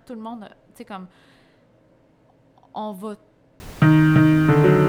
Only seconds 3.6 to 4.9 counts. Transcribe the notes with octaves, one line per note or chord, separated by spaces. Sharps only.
D#3
D#3
D3
F#3